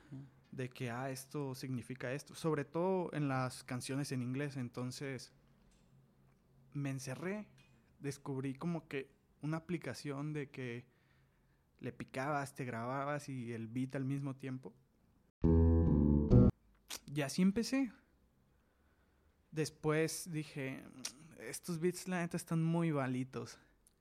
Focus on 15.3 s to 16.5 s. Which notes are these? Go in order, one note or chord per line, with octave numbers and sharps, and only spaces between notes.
E2
D2
D#1 C2 B2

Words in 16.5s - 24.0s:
Y así empecé. Después dije, estos beats la neta están muy balitos.